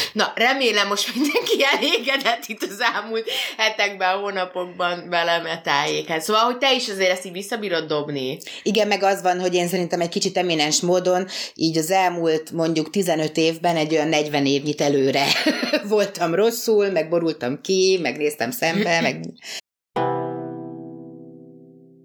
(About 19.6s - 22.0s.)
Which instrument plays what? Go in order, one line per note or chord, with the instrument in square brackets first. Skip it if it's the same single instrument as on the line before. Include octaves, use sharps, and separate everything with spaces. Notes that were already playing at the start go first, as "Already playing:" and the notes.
[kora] C3 E3 B3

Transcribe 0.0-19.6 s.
Na, remélem most mindenki elégedett itt az elmúlt hetekben, hónapokban velem a tájéken. Szóval, hogy te is azért ezt így visszabírod dobni. Igen, meg az van, hogy én szerintem egy kicsit eminens módon, így az elmúlt mondjuk 15 évben egy olyan 40 évnyit előre voltam rosszul, meg borultam ki, meg néztem szembe, meg,